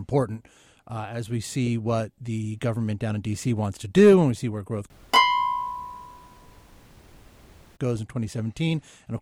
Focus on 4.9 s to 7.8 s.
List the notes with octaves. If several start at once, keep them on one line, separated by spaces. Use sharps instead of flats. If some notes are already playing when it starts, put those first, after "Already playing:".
B5 C6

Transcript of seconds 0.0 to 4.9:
important uh, as we see what the government down in D.C. wants to do, and we see where growth